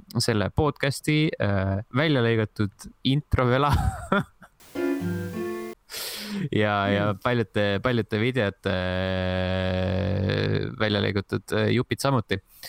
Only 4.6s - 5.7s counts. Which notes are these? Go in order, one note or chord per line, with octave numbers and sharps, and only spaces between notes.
C#4 D4 E4 F4 C5
G2 F3
A3 F4